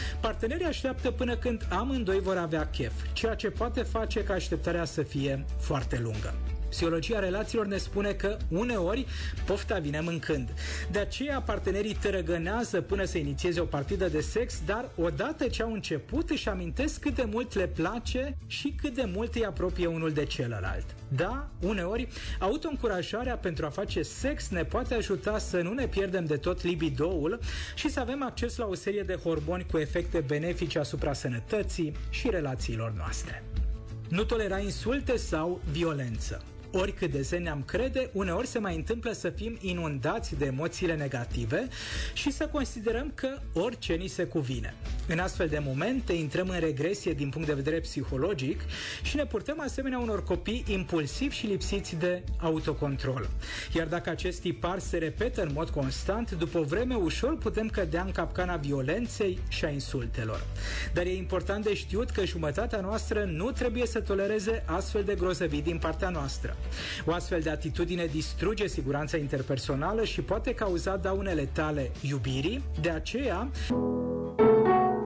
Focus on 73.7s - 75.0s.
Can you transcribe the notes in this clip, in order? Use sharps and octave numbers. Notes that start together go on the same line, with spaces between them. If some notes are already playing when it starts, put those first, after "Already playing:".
Already playing: E1 E2 B2 B3
C#2 B2 A3 A4
F#4